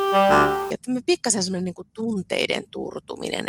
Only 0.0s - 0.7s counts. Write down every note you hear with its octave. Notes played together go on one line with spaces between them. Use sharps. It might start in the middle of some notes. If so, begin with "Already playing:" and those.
Already playing: G4
G3
D2